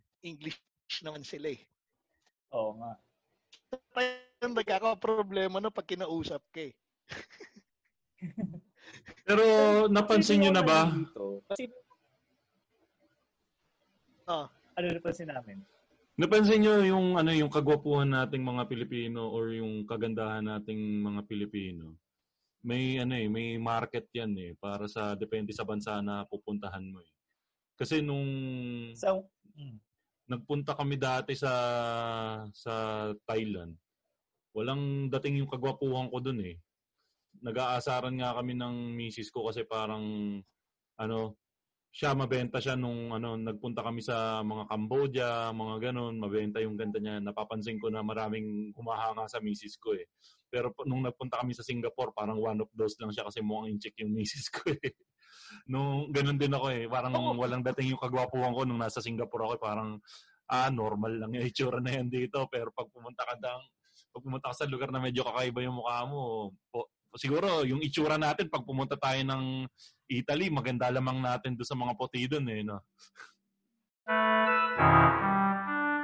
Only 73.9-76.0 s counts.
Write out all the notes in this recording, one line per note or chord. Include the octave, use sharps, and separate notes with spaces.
A3 B4
B4 E6
F2 B2 D#3 C#4 E4
G3
D4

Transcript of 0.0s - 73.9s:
English naman sila eh. Oo nga. Sa Thailand, nagkaka-problema na pag kinausap ka eh. Pero napansin nyo na ba? Kasi, Oh, ano napansin namin? Napansin nyo yung ano yung kagwapuhan nating mga Pilipino or yung kagandahan nating mga Pilipino. May ano eh, may market 'yan eh para sa depende sa bansa na pupuntahan mo eh. Kasi nung So, mm, nagpunta kami dati sa sa Thailand, walang dating yung kagwapuhan ko dun eh. Nag-aasaran nga kami ng misis ko kasi parang ano, siya mabenta siya nung ano nagpunta kami sa mga Cambodia, mga ganun, mabenta yung ganda niya. Napapansin ko na maraming humahanga sa misis ko eh. Pero nung nagpunta kami sa Singapore, parang one of those lang siya kasi mukhang incheck yung misis ko eh. nung ganun din ako eh. Parang walang dating yung kagwapuhan ko nung nasa Singapore ako eh. Parang ah, normal lang yung itsura na yan dito. Pero pag pumunta ka dang, pag pumunta ka sa lugar na medyo kakaiba yung mukha mo, po, siguro yung itsura natin pag pumunta tayo ng Italy, maganda lamang natin doon sa mga puti doon eh, no?